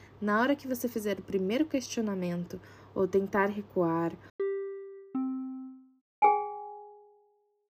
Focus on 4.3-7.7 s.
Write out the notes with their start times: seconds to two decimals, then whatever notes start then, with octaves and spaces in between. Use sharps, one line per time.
4.40 G4
5.15 C4
6.22 G#4 G5 G#5